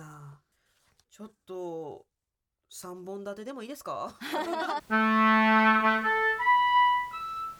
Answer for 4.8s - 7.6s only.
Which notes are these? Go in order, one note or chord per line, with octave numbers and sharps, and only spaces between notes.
A3
A3
A4
B5
E6